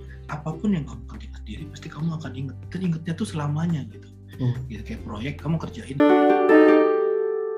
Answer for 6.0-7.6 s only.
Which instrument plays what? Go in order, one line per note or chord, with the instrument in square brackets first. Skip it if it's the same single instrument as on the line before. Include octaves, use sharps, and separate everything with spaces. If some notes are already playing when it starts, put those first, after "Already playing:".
Already playing: [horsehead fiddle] D4 [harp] A4
[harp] F#4
G4
[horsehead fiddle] D#4 [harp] A4
[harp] G4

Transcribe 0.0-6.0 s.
apa pun yang kamu kerjakan sendiri pasti kamu akan ingat dan ingatnya tuh selamanya gitu Hmm. gitu kayak proyek kamu kerjain